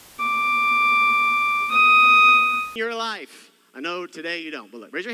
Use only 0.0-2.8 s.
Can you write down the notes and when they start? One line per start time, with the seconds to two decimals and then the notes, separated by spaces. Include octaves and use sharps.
0.20 D6
1.71 D#6